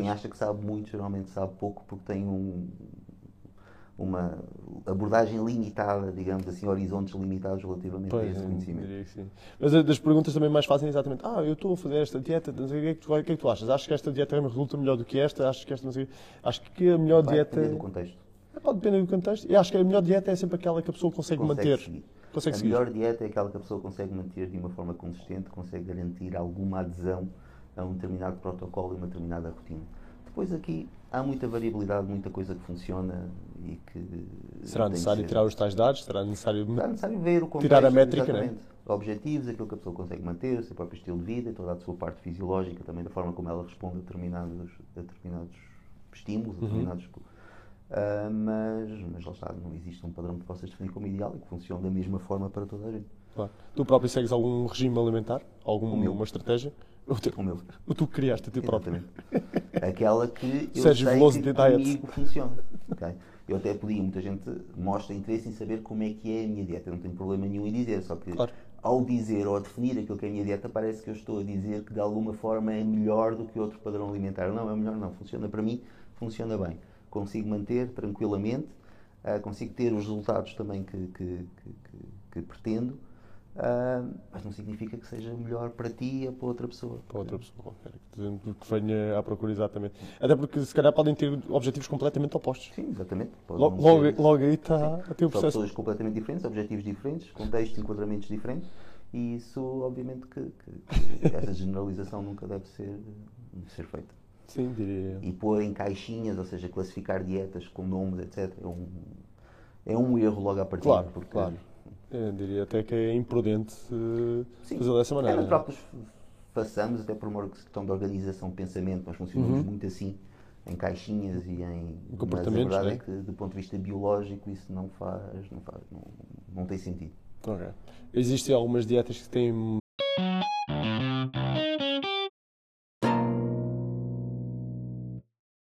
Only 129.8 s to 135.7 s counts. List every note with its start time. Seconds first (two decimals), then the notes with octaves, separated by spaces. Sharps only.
130.00 C#5
130.18 F#3
130.42 G#5
130.69 D2
130.83 A2
131.00 C3
131.35 C2
131.55 D#4
131.80 C#4
132.04 G4
133.03 B1 A#3 F4 A#4 D#5 A5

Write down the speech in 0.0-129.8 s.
Quem acha que sabe muito, geralmente sabe pouco porque tem um, uma abordagem limitada, digamos assim, horizontes limitados relativamente pois, a esse conhecimento. Mas das perguntas também mais fazem exatamente, ah, eu estou a fazer esta dieta, o que, é que tu, o que é que tu achas? Achas que esta dieta me resulta melhor do que esta? Achas que esta não sei, acho que a melhor Vai dieta... Depender do contexto. É, pode depender do contexto. E acho que a melhor dieta é sempre aquela que a pessoa consegue, consegue manter. Seguir. Consegue a seguir. melhor dieta é aquela que a pessoa consegue manter de uma forma consistente, consegue garantir alguma adesão a um determinado protocolo e uma determinada rotina. Depois aqui há muita variabilidade, muita coisa que funciona e que. Será necessário tirar os tais dados? Será necessário, Será necessário ver o contexto, tirar a métrica, né? Objetivos, aquilo que a pessoa consegue manter, o seu próprio estilo de vida, toda a sua parte fisiológica, também da forma como ela responde a determinados, a determinados estímulos, a uhum. determinados. Uhum. Uh, mas, mas lá está, não existe um padrão que possas definir como ideal e que funcione da mesma forma para toda a gente. Claro. Tu próprio segues algum regime alimentar? Alguma uma estratégia? O, teu, o meu. o tu criaste a ti próprio. Aquela que eu Sérgio sei Veloso que comigo funciona. ok? Eu até podia, muita gente mostra interesse em saber como é que é a minha dieta. Eu não tenho problema nenhum em dizer, só que Claro. ao dizer ou a definir aquilo que é a minha dieta, parece que eu estou a dizer que de alguma forma é melhor do que outro padrão alimentar. Não, é melhor não. Funciona para mim, funciona bem. Consigo manter tranquilamente, ah, consigo ter os resultados também que, que, que- que pretendo, ah, mas não significa que seja melhor para ti ou para outra pessoa. Para outra pessoa qualquer que venha à procura exatamente. Até porque se calhar podem ter objetivos completamente opostos. Sim, exatamente. Logo, logo, logo aí está a ter o São processo. pessoas completamente diferentes, objetivos diferentes, contextos e enquadramentos diferentes, e isso, obviamente, que, que- que essa generalização nunca deve ser, ser feita. Sim, diria. E pôr em caixinhas, ou seja, classificar dietas com nomes, etc., é um, é um erro logo à partida. Claro, porque, claro. Eu diria até que é imprudente eh, Sim, fazer dessa É maneira. natural que os façamos, até por uma questão de organização de pensamento, nós funcionamos muito assim, em caixinhas e em. Mas a comportamentos, verdade né? é que, do ponto de vista biológico, isso não faz, não, faz, não, não tem sentido. Ok. Existem algumas dietas que têm